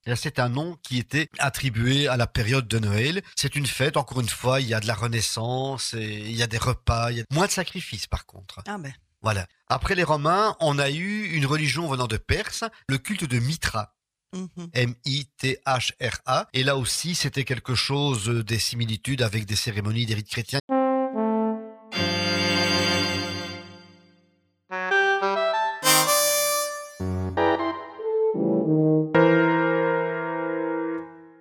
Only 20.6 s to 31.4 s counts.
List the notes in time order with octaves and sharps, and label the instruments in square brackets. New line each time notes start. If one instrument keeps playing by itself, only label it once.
[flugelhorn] C4
A3
[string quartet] G2 F3 F5 G6
[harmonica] F#3
G4
G3
E5
A5
D#3 C4 C5
D5
[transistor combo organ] F#2
E4 G#4 B4 D5 G5 A#5
E4 C6
[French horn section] A4
C#3 E3 F3 G3 A3 C#4
D#3
[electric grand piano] E3 A#4 C5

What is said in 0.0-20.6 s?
C'est un nom qui était attribué à la période de Noël. C'est une fête, encore une fois, il y a de la renaissance, et il y a des repas, il y a moins de sacrifices par contre. Ah ben. Voilà. Après les Romains, on a eu une religion venant de Perse, le culte de Mitra. Mhm. M-I-T-H-R-A. Et là aussi, c'était quelque chose des similitudes avec des cérémonies des rites chrétiens.